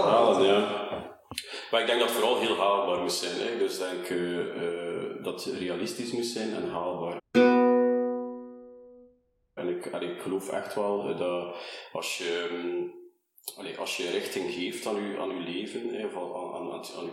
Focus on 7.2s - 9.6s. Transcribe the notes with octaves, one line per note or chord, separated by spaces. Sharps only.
B3 F#4 D6